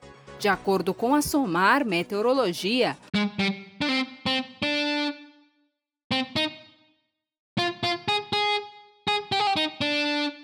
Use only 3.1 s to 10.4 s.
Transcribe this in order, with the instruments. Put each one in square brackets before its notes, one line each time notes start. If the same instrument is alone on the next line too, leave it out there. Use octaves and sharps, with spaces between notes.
[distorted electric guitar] G#3
G3
D4
C4
C4
D4
C4
D#4
F4
F4
G#4
G#4
G#4
G4
G#4
G4
D#4
D4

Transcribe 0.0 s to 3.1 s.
De acordo com a SOMAR Meteorologia,